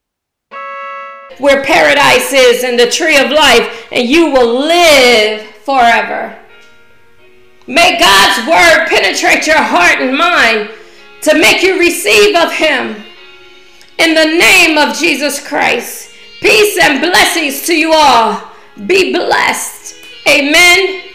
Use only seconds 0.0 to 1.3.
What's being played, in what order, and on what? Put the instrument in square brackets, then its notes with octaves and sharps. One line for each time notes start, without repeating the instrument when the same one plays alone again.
[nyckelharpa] C#5 E5